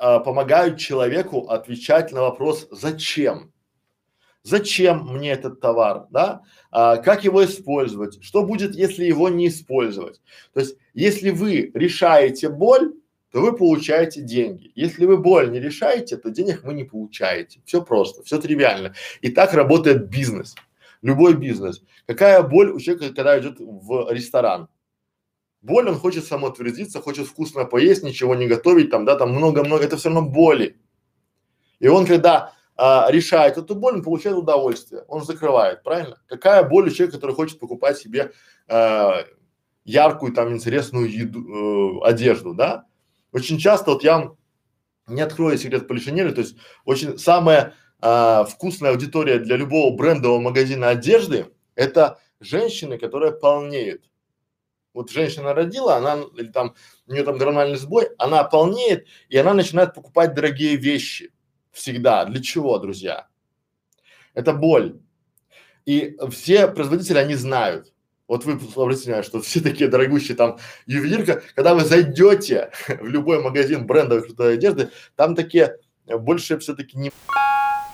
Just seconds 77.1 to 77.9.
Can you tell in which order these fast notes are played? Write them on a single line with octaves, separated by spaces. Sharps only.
C#6 F6 G#5